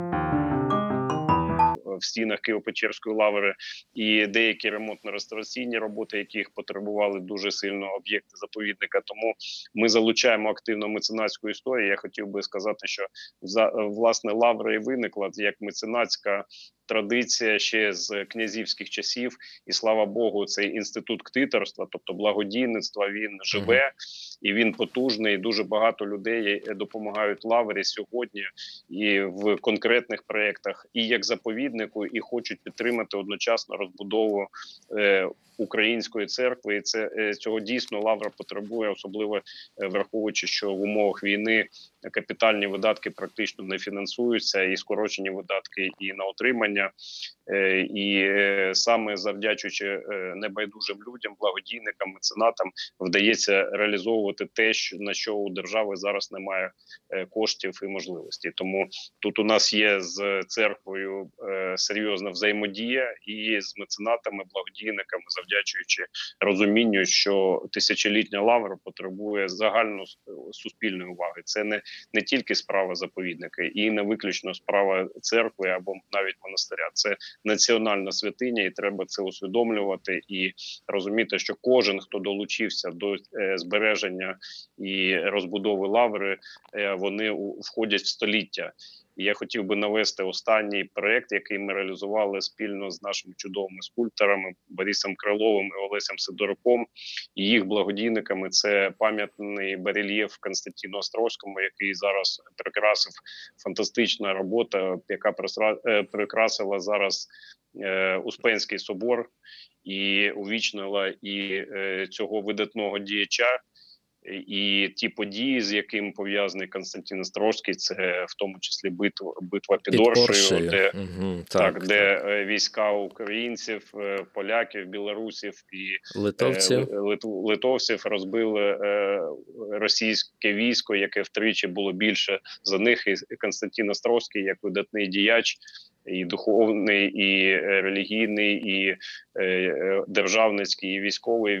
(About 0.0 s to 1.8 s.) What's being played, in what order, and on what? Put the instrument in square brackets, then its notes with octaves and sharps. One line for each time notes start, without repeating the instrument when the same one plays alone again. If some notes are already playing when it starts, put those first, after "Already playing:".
Already playing: [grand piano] F3
D#2
D3
C3
[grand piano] G#3 [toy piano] D6
[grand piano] C3
[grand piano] D#3 [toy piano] C6
[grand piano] E2 [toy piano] B5
[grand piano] E3
[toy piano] A5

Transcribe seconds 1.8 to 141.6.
в стінах Києво-Печерської лаври, і деякі ремонтно-реставраційні роботи, яких потребували дуже сильно об'єкти заповідника. Тому ми залучаємо активно меценатську історію. Я хотів би сказати, що за власне лавра і виникла як меценатська традиція ще з князівських часів, і слава Богу, цей інститут ктиторства, тобто благодійництва, він живе і він потужний. Дуже багато людей е, допомагають лаврі сьогодні і в конкретних проєктах, і як заповіднику, і хочуть підтримати одночасно розбудову е, української церкви. І це е, цього дійсно лавра потребує, особливо е, враховуючи, що в умовах війни капітальні видатки практично не фінансуються, і скорочені видатки і на отримання. Е, і е, саме завдячуючи е, небайдужим людям, благодійникам, меценатам, вдається реалізовувати те, на що у держави зараз немає коштів і можливостей. Тому тут у нас є з церквою серйозна взаємодія і з меценатами, благодійниками, завдячуючи розумінню, що тисячолітня лавра потребує загально суспільної уваги. Це не не тільки справа заповідника, і не виключно справа церкви або навіть монастиря. Це національна святиня, і треба це усвідомлювати і розуміти, що кожен, хто долучився до е, збереження і розбудови лаври, е, вони входять в століття. Я хотів би навести останній проект, який ми реалізували спільно з нашими чудовими скульпторами Борисом Криловим і Олесем Сидоруком і їх благодійниками. Це пам'ятний барельєф Константину Островському, який зараз прикрасив фантастична робота, яка е, прикрасила зараз е, Успенський собор і увічнила і е, цього видатного діяча. І ті події, з якими пов'язаний Константин Острозький, це в тому числі битва битва під, під Оршею, де угу, так, так, де так. війська українців, е, поляків, білорусів і литовців е, литовців розбили е, російське військо, яке втричі було більше за них. І Константин Островський, як видатний діяч, і духовний, і е, релігійний, і е, е, державницький, і військовий.